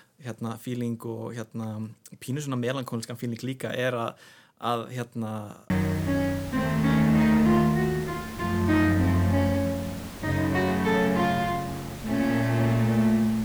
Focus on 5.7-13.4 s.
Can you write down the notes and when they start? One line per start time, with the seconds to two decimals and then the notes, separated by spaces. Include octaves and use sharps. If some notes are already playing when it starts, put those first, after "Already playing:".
Already playing: F#2 D#3 F#3
6.06 C#4
6.52 D#2 D#3 A3 C4
6.84 C#4
7.15 D#4
7.46 F4
7.76 F#4
8.07 F4
8.38 F#2 F3 A3 F4
8.68 D#4
9.00 C4
9.30 C#4
10.23 F#2 C#3 A3 D#4
10.54 F#4
10.85 A4
11.15 F4
12.08 A#2 A3 C#4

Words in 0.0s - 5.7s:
hérna feeling og hérna pínu svona melankóliskan feeling líka er að, að hérna